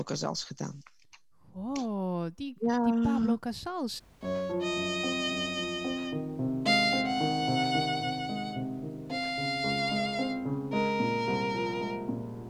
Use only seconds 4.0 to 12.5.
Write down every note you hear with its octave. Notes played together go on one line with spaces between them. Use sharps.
F#2 C#5
F3
D#5
F#2
C4
F#2
F3
C4
D#3
C3
G#3 F5
C4
F#5
D#3
C3
D#3
C3
G#3
C3
D#3
C4 F5
C#3
C#2
G#3
C4
C#3
G#3 A#4
A#2
C2
F3
G#3
A#2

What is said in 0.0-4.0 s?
Casals gedaan. Oh, die, Ja. die Pablo Casals.